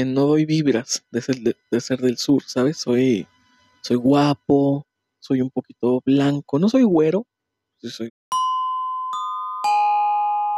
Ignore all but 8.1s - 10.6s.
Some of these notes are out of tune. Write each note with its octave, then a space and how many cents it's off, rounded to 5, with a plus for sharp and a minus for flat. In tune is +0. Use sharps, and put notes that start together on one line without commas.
C6 -35
D#6 -25
G#5 +0